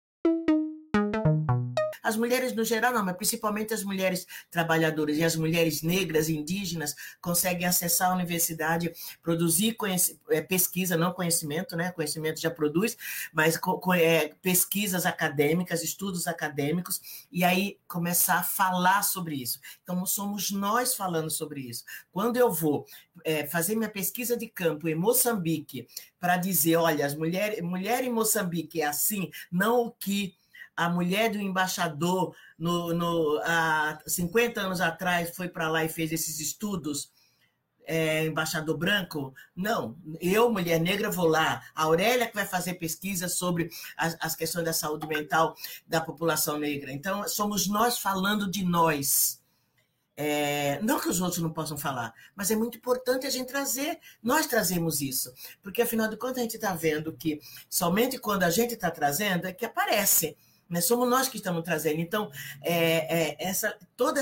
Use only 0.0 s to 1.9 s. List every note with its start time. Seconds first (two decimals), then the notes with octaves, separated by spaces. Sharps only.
0.25 E4
0.48 D#4
0.94 G#3
1.14 A3
1.25 D#3
1.49 B2
1.77 D#5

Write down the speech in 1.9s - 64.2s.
as mulheres no geral não, mas principalmente as mulheres trabalhadoras e as mulheres negras, indígenas, conseguem acessar a universidade, produzir é, pesquisa, não conhecimento, né? Conhecimento já produz, mas é, pesquisas acadêmicas, estudos acadêmicos, e aí começar a falar sobre isso. Então, somos nós falando sobre isso. Quando eu vou é, fazer minha pesquisa de campo em Moçambique, para dizer, olha, as mulheres, mulher em Moçambique é assim, não o que a mulher do embaixador no, no, há 50 anos atrás foi para lá e fez esses estudos, é, embaixador branco. Não, eu, mulher negra, vou lá. A Aurélia que vai fazer pesquisa sobre as, as questões da saúde mental da população negra. Então, somos nós falando de nós. É, não que os outros não possam falar, mas é muito importante a gente trazer, nós trazemos isso, porque afinal de contas a gente está vendo que somente quando a gente está trazendo é que aparece. Né? Somos nós que estamos trazendo. Então, é, é, essa, toda